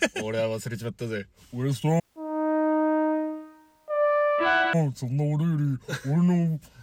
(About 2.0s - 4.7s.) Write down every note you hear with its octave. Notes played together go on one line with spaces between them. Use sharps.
D#4
D5
E4 F#5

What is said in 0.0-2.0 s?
俺は忘れちまったぜ。俺さ、